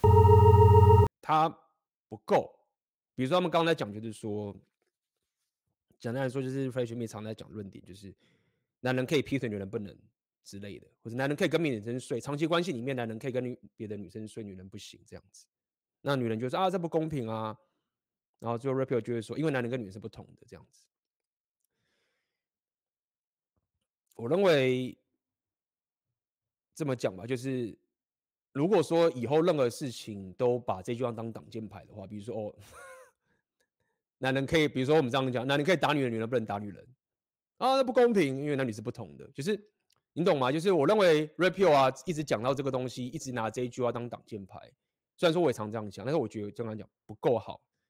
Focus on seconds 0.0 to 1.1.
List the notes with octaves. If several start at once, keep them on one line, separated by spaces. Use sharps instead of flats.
F#2 A2 G#4 A4 A#5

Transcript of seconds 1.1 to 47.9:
它不够。比如说他们刚才讲，就是说，简单来说，就是 Fresh Me 常在讲论点，就是 男人可以劈腿，女人不能之类的，或者男人可以跟别的女生睡，长期关系里面男人可以跟女别的女生睡，女人不行这样子。那女人就说啊，这不公平啊。然后最后 Rapio 就会说，因为男人跟女人是不同的这样子。我认为这么讲吧，就是如果说以后任何事情都把这句话当挡箭牌的话，比如说哦，男人可以，比如说我们这样讲，男人可以打女人，女人不能打女人啊，那不公平，因为男女是不同的。就是你懂吗？就是我认为 Rapio 啊，一直讲到这个东西，一直拿这一句话当挡箭牌。虽然说我也常这样讲，但是我觉得这样讲不够好。